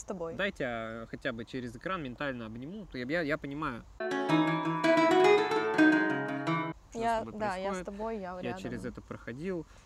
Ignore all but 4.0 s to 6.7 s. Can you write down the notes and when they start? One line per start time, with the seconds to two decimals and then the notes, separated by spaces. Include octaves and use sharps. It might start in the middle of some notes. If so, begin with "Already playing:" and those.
Already playing: A3 F#4
4.11 C#4
4.29 E3 D#4
4.47 E3
4.65 E3
4.84 B3 E4
4.97 A2 E4
5.11 F#4
5.20 A2 G#4
5.38 A2 A4
5.51 A2 A4
5.74 F#3 D#4
5.92 G#3 D#4
6.10 C#3
6.28 C#3
6.47 E3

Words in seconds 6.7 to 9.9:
что я, с тобой да, я с происходит. тобой, я, Я рядом. через это проходил.